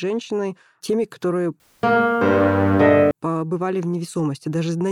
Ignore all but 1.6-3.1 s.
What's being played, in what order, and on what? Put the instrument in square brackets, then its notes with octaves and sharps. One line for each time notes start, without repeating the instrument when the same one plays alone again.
[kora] A#3
[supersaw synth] G2 [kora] C5
[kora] D3 D#5 E5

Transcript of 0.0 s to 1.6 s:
женщиной теми, которые